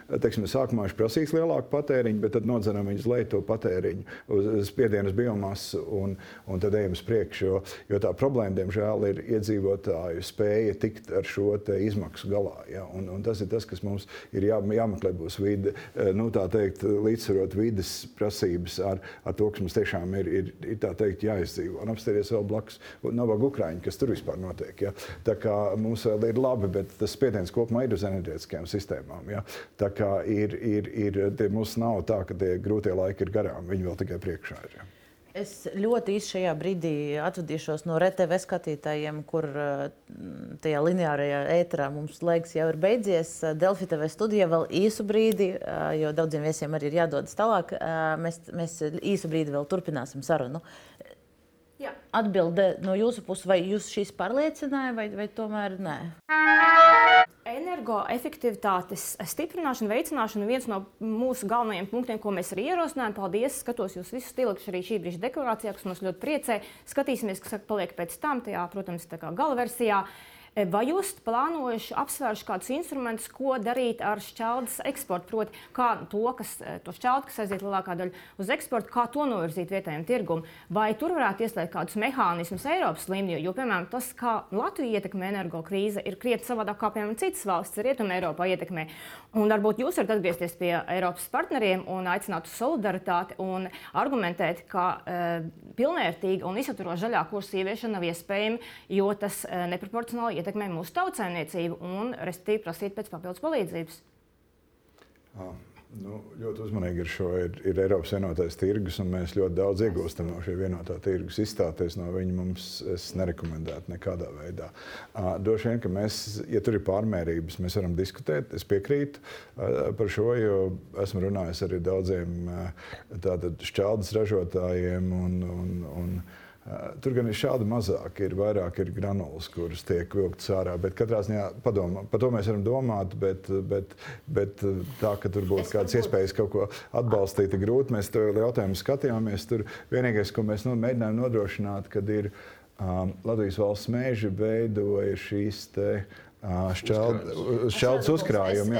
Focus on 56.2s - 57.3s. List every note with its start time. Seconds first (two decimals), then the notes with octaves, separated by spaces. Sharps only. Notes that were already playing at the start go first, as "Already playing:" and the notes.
56.29 D#4
56.46 G#5
56.59 E4
56.76 E5
56.92 A#4
57.06 F#5